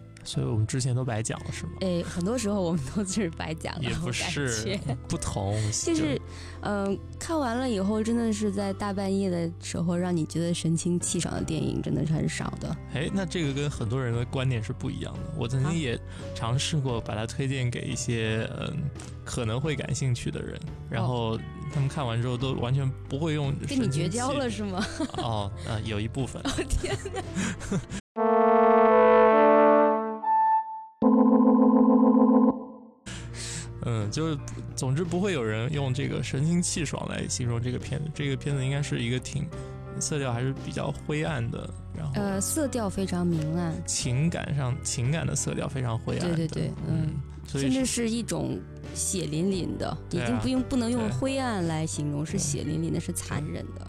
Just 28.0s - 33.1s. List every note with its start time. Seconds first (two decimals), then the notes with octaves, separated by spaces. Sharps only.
28.18 A3 A#3
28.90 B4
29.34 D4
30.23 A5
31.02 A3 B3 C4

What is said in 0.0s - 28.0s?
所以我们之前都白讲了，是吗？哎，很多时候我们都是白讲了，也不是不同，就是，嗯，看完了以后，真的是在大半夜的时候，让你觉得神清气爽的电影，真的是很少的。哎，那这个跟很多人的观点是不一样的。我曾经也尝试过把它推荐给一些嗯可能会感兴趣的人，然后他们看完之后都完全不会用，跟你绝交了是吗？哦，呃，有一部分。哦天哪！